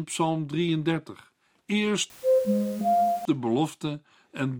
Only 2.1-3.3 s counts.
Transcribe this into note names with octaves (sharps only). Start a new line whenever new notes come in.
C5
G#3
F5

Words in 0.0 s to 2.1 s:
Psalm 33. Eerst